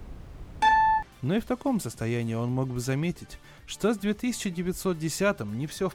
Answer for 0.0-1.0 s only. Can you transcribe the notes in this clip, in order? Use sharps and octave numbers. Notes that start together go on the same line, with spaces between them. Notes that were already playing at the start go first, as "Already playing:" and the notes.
A5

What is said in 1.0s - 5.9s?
но и в таком состоянии он мог бы заметить, что с 2910 не все в